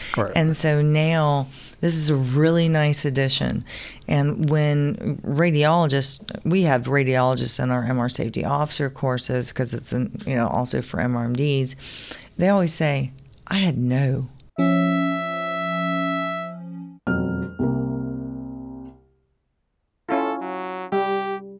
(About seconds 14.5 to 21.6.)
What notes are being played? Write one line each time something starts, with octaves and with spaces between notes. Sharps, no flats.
F3 C#4 E5
E1 F2 F#3 F6
C2 C3 A#3
C#4 E4 F4 A4
F#3
G3 G4